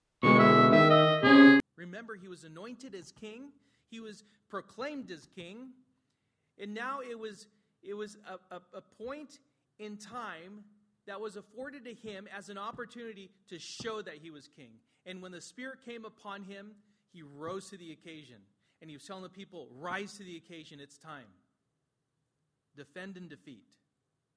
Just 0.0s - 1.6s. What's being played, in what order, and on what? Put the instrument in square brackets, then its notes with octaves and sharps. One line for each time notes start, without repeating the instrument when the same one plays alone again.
[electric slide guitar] B2 D3 G#3 [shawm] C#6
[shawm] E5
[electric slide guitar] D#3 [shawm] E5
[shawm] D#5
[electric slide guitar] C3 C#4 [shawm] G#4